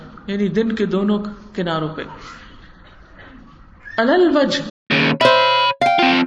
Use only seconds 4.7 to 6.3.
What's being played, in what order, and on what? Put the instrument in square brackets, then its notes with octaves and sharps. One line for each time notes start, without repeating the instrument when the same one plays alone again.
[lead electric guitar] D#2 C#3
[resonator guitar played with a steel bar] C5 E5 [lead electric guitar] C#5 B5
[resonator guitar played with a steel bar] F5 G5
[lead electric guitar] C4 F4